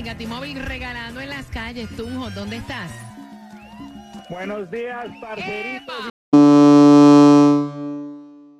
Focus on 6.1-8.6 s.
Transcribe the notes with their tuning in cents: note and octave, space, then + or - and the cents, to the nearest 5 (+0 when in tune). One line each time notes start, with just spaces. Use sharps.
D3 -20